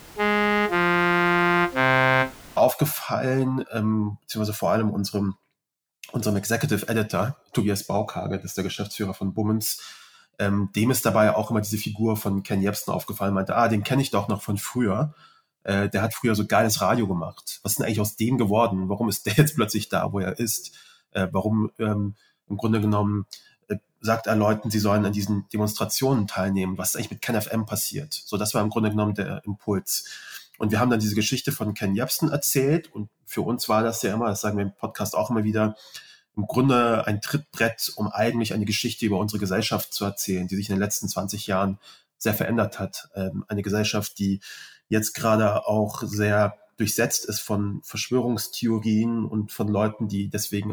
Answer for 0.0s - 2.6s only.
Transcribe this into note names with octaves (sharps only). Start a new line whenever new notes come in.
G#3
F3
C3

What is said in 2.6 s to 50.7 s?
aufgefallen, ähm, beziehungsweise vor allem unserem unserem Executive Editor, Tobias Baukage, das ist der Geschäftsführer von Bummens, ähm, dem ist dabei auch immer diese Figur von Ken Jebsen aufgefallen, meinte, ah, den kenne ich doch noch von früher. Äh, der hat früher so geiles Radio gemacht. Was ist denn eigentlich aus dem geworden? Warum ist der jetzt plötzlich da, wo er ist? Äh, warum ähm, im Grunde genommen äh, sagt er Leuten, sie sollen an diesen Demonstrationen teilnehmen? Was ist eigentlich mit KenFM passiert? So, das war im Grunde genommen der Impuls. Und wir haben dann diese Geschichte von Ken Jebsen erzählt und für uns war das ja immer, das sagen wir im Podcast auch immer wieder, im Grunde ein Trittbrett, um eigentlich eine Geschichte über unsere Gesellschaft zu erzählen, die sich in den letzten 20 Jahren sehr verändert hat. Ähm, eine Gesellschaft, die jetzt gerade auch sehr durchsetzt ist von Verschwörungstheorien und von Leuten, die deswegen